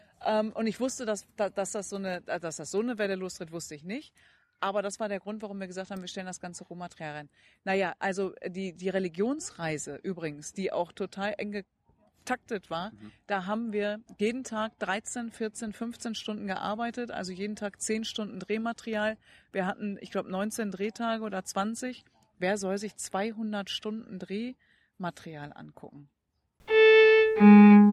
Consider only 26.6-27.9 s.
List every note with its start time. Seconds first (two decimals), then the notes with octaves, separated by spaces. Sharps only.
26.70 A4
27.37 G#3